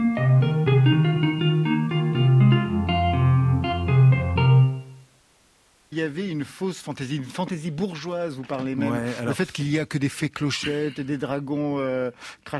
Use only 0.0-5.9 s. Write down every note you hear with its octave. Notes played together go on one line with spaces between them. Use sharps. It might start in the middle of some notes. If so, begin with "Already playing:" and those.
Already playing: A#3
C3 D#5
D#3 A#4
C3 G#4
D#4
D#3
F4
D#3
D#4
D#3 F4
A#3 D#4
D#3 F4
C3 F4
G#3
F4
F2
F2 F4
C3
F2
F2 F4
C3 G#4
F2 C5
C3 A#4